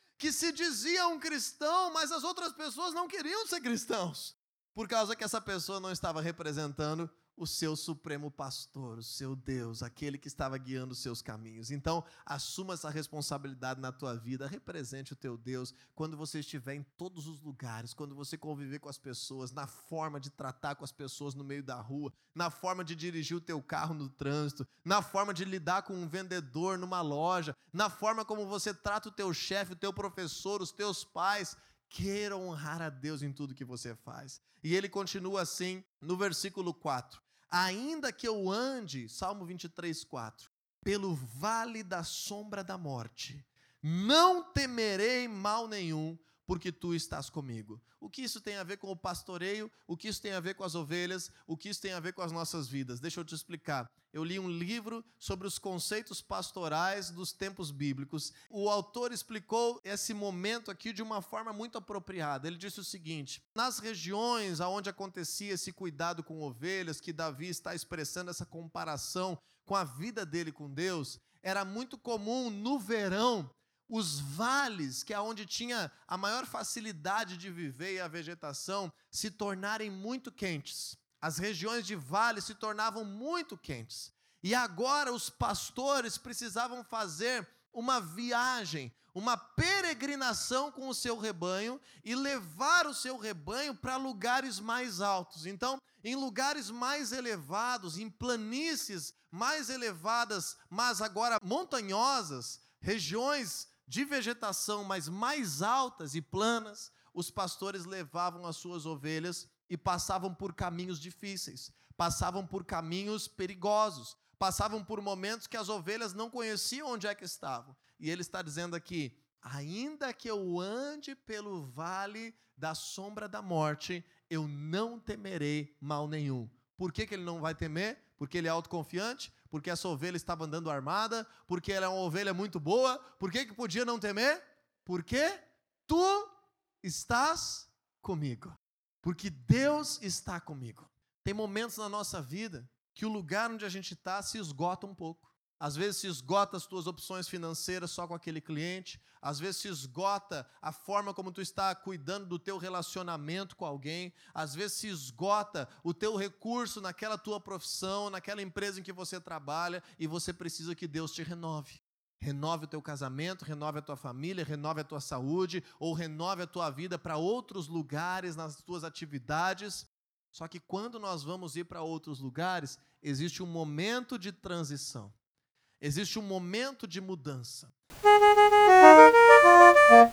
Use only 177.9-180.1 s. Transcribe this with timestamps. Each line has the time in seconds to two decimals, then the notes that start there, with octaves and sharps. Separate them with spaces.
178.05 G#4
178.20 G#4
178.36 G#4
178.51 G#4
178.67 F#4
178.82 D#4
178.98 A#4
179.13 A#4
179.29 D5
179.44 F4
179.60 D5
179.75 D5
179.90 A#3